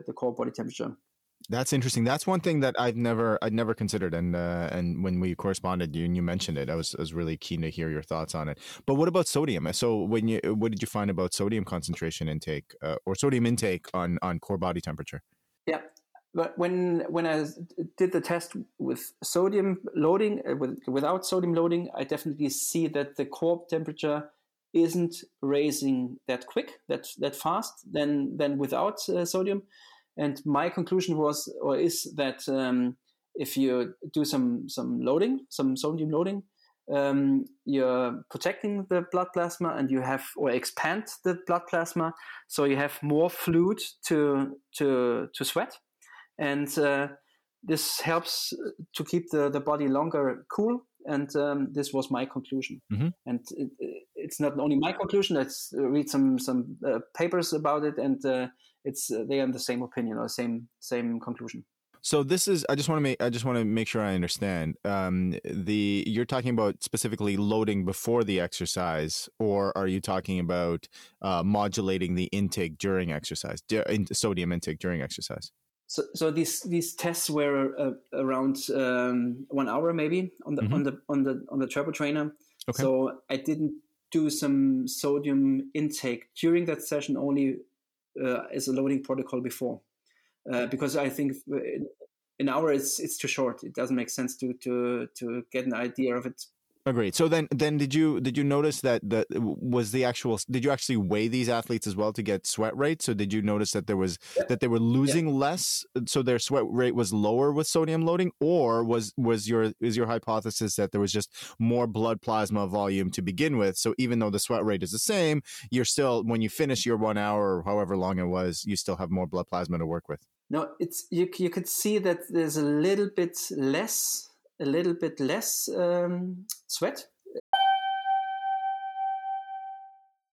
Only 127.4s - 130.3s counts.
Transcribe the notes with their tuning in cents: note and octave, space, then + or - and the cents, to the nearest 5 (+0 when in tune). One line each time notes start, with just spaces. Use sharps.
G5 -25